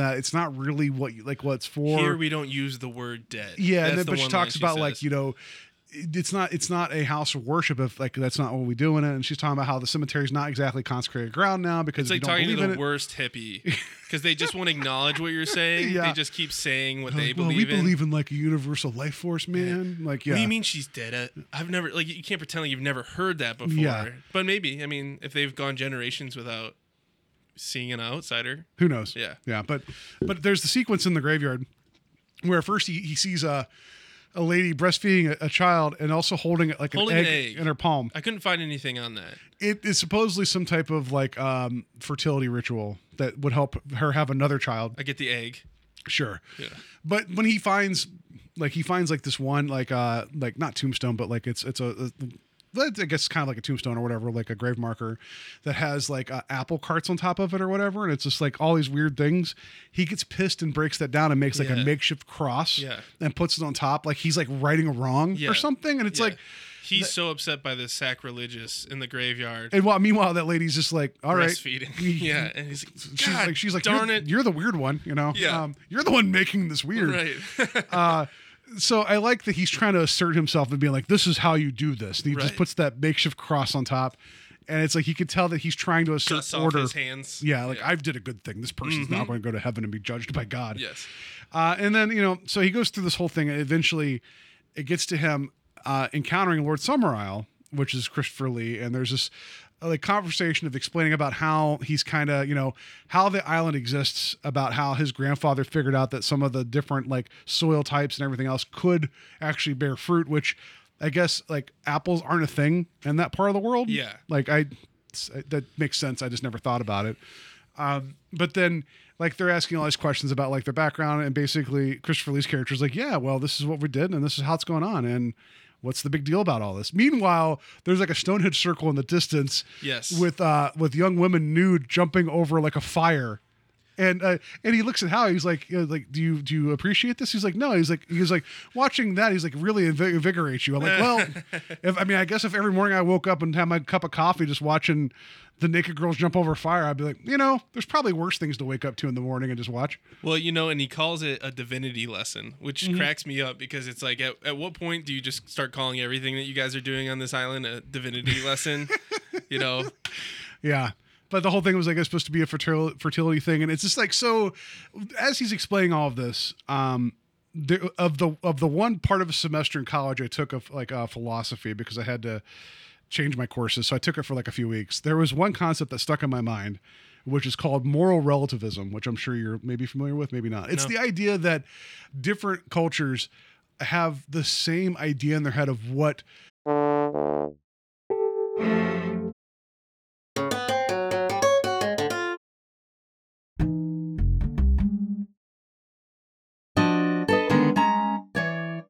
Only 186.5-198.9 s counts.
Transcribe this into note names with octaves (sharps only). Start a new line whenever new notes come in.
D3
D2
G4 A4
F#2 F3 A3
C#3
B3
C4
F#3
F#3
G3
C#5
F#4
G#3
D3
F4
E3 D#4
F1
D3 A#3
C2
G3 G#3
F3 D4 F#4 D#5
A4 B4 D#5
D3 D#3 G#3 B3
G#3 C#4 A#5
E3 C#5 D5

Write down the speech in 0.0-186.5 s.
that, it's not really what you like. what's for. Here we don't use the word dead. Yeah, That's and then the but she talks about like you know, it's not it's not a house of worship if like that's not what we do in it. And she's talking about how the cemetery is not exactly consecrated ground now because it's like talking to believe the it. worst hippie because they just won't acknowledge what you're saying. Yeah. They just keep saying what they Like, well, we in. believe in like a universal life force, man. Like, yeah, What do you mean she's dead? I've never like you can't pretend like you've never heard that before. Yeah. But maybe I mean if they've gone generations without seeing an outsider. Who knows? Yeah. yeah. But but there's the sequence in the graveyard where first he, he sees a a lady breastfeeding a, a child and also holding it like an egg, an egg. in her palm. I couldn't find anything on that. It is supposedly some type of like um, fertility ritual that would help her have another child. I get the egg. Sure. Yeah. But when he finds like he finds like this one like uh like not tombstone but like it's it's a, a I guess kind of like a tombstone or whatever, like a grave marker that has like uh, apple carts on top of it or whatever, and it's just like all these weird things. He gets pissed and breaks that down and makes like a makeshift cross, Yeah. and puts it on top, like he's like righting a wrong Yeah. or something, and it's Yeah. like, he's so upset by the sacrilegious in the graveyard. and while meanwhile that lady's just like, all right, breastfeeding. yeah, and he's like, she's like, she's like, darn you're, it, you're the weird one, you know, Yeah. um, you're the one making this weird, right. so I like that he's trying to assert himself and being like, "This is how you do this." And he just puts that makeshift cross on top, and it's like you could tell that he's trying to assert off order. his hands. Yeah, like Yeah. Mm-hmm. I've did a good thing. This person's not going to go to heaven and be judged by God. Yes. Uh, and then you know, so he goes through this whole thing, and eventually, it gets to him uh, encountering Lord Summerisle, which is Christopher Lee, and there's this uh, like conversation of explaining about how he's kind of you know how the island exists, about how his grandfather figured out that some of the different like soil types and everything else could actually bear fruit, which I guess like apples aren't a thing in that part of the world. Yeah. like I that makes sense. I just never thought about it. Um, but then like they're asking all these questions about like their background and basically Christopher Lee's character is like, yeah, well, this is what we did and this is how it's going on and what's the big deal about all this? Meanwhile, there's like a Stonehenge circle in the distance, Yes. with uh with young women nude jumping over like a fire. And uh, and he looks at Howie. He's like, uh, like, do you do you appreciate this? He's like, no. He's like, he's like watching that. He's like, really invi- invigorates you. I'm like, well, if I mean, I guess if every morning I woke up and had my cup of coffee, just watching the naked girls jump over fire, I'd be like, you know, there's probably worse things to wake up to in the morning and just watch. Well, you know, and he calls it a divinity lesson, which Mm-hmm. cracks me up because it's like, at, at what point do you just start calling everything that you guys are doing on this island a divinity lesson? You know, Yeah. But the whole thing was like it's supposed to be a fertility fertility thing, and it's just like so. As he's explaining all of this, um, there, of the of the one part of a semester in college, I took of like uh, philosophy because I had to change my courses, so I took it for like a few weeks. There was one concept that stuck in my mind, which is called moral relativism, which I'm sure you're maybe familiar with, maybe not. It's No. the idea that different cultures have the same idea in their head of what